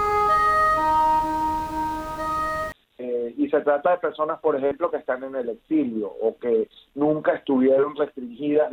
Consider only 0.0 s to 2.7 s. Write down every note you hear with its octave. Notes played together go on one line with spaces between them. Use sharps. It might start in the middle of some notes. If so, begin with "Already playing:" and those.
Already playing: G#4
D#5
D#4
D#4
D#4
D#5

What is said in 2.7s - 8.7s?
Eh, y se trata de personas, por ejemplo, que están en el exilio o que nunca estuvieron restringidas